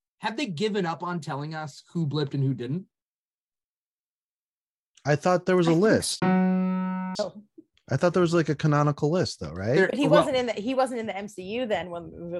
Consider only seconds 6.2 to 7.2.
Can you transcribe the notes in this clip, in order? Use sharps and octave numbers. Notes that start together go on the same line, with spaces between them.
F#3